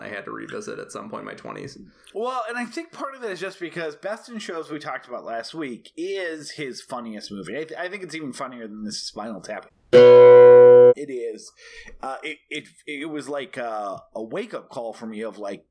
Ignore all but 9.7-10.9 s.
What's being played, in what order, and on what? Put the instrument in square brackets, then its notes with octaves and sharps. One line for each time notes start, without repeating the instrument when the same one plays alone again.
[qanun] B2 B3 C#5 C6